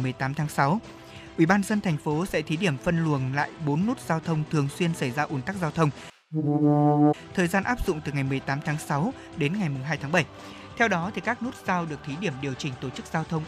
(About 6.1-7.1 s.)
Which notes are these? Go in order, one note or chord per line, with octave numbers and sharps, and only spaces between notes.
D#3
C#3
D3
D3